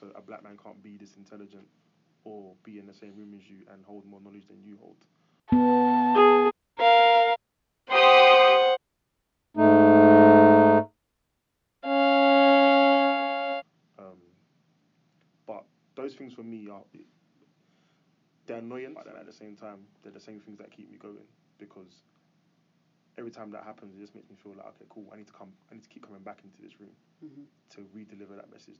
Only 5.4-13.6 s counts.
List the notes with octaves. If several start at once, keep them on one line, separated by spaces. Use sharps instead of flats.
B3 A5
G#4
A#4 F5
G4 C5 F#5 C6 D#6
G#2 A3 D#4
C#4 F5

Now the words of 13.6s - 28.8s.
Um, but those things for me are they're annoying, but then at the same time, they're the same things that keep me going because every time that happens, it just makes me feel like, okay, cool, I need to come, I need to keep coming back into this room hmm to re-deliver that message